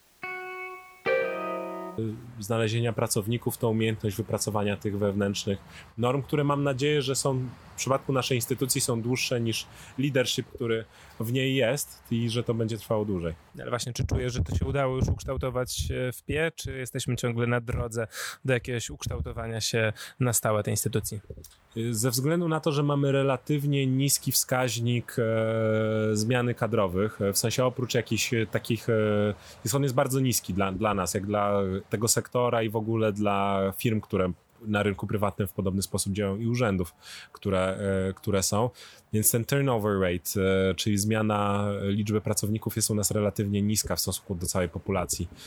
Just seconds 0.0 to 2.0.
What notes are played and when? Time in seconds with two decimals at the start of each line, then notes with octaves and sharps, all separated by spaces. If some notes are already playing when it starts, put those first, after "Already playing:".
0.23 F#4
1.06 G4 A#4 C5 D5 G5
1.21 F#3 E4 D#5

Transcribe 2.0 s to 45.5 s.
znalezienia pracowników, to umiejętność wypracowania tych wewnętrznych norm, które mam nadzieję, że są w przypadku naszej instytucji są dłuższe niż leadership, który w niej jest i że to będzie trwało dłużej. Ale właśnie, czy czujesz, że to się udało już ukształtować e, w PIE, czy jesteśmy ciągle na drodze do jakiegoś ukształtowania się na stałe tej instytucji? Ze względu na to, że mamy relatywnie niski wskaźnik e, zmiany kadrowych, e, w sensie oprócz jakichś e, takich, e, jest on jest bardzo niski dla, dla nas, jak dla tego sektora i w ogóle dla firm, które na rynku prywatnym w podobny sposób działają i urzędów, które, e, które są. Więc ten turnover rate, e, czyli zmiana liczby pracowników jest u nas relatywnie niska w stosunku do całej populacji